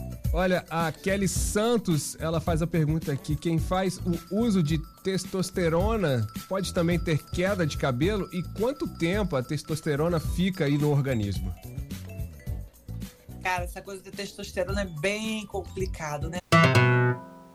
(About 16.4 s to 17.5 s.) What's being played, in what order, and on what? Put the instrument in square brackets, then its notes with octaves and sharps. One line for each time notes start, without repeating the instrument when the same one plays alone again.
[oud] E3
C3
B2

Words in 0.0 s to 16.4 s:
Olha, a Kelly Santos, ela faz a pergunta aqui: quem faz o uso de testosterona pode também ter queda de cabelo? E quanto tempo a testosterona fica aí no organismo? Cara, essa coisa de testosterona é bem complicado, né?